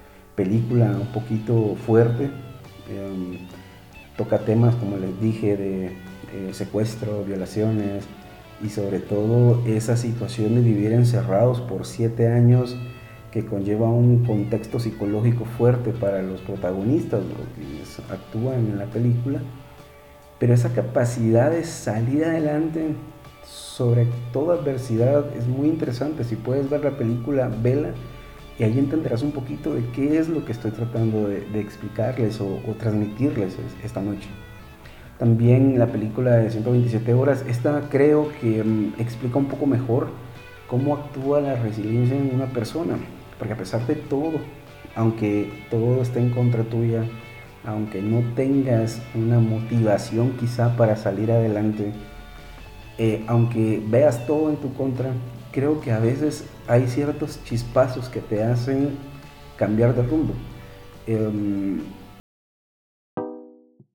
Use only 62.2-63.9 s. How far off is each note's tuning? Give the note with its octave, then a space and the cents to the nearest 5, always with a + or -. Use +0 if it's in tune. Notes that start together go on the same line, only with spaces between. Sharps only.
B3 +0 D#4 +0 G4 +0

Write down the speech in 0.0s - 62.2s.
película un poquito fuerte, em, toca temas, como les dije, de secuestro, violaciones y sobre todo esa situación de vivir encerrados por siete años que conlleva un contexto psicológico fuerte para los protagonistas, que actúan en la película, pero esa capacidad de salir adelante sobre toda adversidad es muy interesante. Si puedes ver la película, vela y ahí entenderás un poquito de qué es lo que estoy tratando de, explicarles o, transmitirles esta noche. También la película de 127 horas, esta creo que mm, explica un poco mejor cómo actúa la resiliencia en una persona. Porque a pesar de todo, aunque todo esté en contra tuya, aunque no tengas una motivación quizá para salir adelante, eh, aunque veas todo en tu contra, creo que a veces hay ciertos chispazos que te hacen cambiar de rumbo. Em,